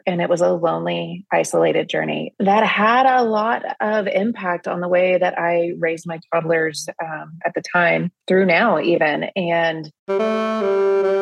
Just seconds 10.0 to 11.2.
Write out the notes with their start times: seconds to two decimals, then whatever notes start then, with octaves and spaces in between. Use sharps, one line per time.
10.09 G3
10.19 A3
10.62 G3
11.03 G3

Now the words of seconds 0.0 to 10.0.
And it was a lonely, isolated journey that had a lot of impact on the way that I raised my toddlers um, at the time, through now, even. And